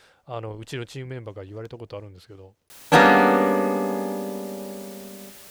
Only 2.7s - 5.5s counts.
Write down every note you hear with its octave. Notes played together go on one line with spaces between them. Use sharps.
G3 G#3 A#3 B3 C#4 D4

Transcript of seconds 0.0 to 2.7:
あのうちのチームメンバーが言われたことあるんですけど